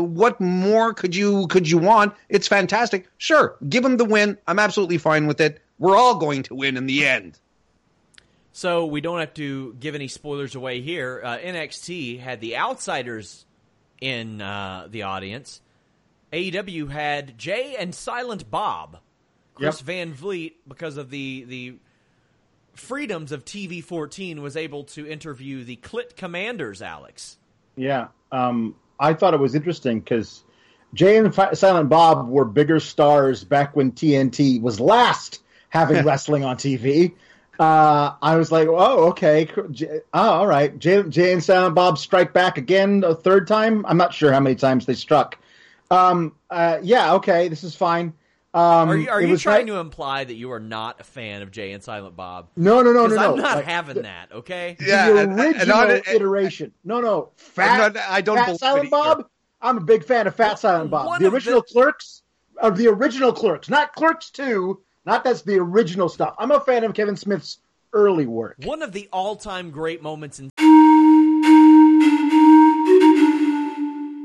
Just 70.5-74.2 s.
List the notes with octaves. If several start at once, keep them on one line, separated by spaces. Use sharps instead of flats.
D#4
D#4
D4
D#4
F#4
D#4
D4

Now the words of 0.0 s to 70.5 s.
what more could you could you want? It's fantastic. Sure, give them the win. I'm absolutely fine with it. We're all going to win in the end. So we don't have to give any spoilers away here. Uh, NXT had the outsiders in uh, the audience. AEW had Jay and Silent Bob. Chris Yep. Van Vliet, because of the the freedoms of TV 14, was able to interview the Clit Commanders. Alex. Yeah, um, I thought it was interesting because Jay and Fi- Silent Bob were bigger stars back when TNT was last having wrestling on TV. Uh, I was like, oh, okay, J- oh, all right. Jay, Jay and Silent Bob strike back again a third time. I'm not sure how many times they struck. Um, uh, yeah, okay, this is fine. Um, Are you, are you trying ni- to imply that you are not a fan of Jay and Silent Bob? No, no, no, no, no. I'm not Like, having that. Okay. Yeah, the and- and original on it- iteration. No, no, fat. not- I don't fat Silent it Bob. I'm a big fan of Fat Silent Bob. one The original the- Clerks, of the original Clerks, not Clerks Two. Not that's the original stuff. I'm a fan of Kevin Smith's early work. One of the all-time great moments in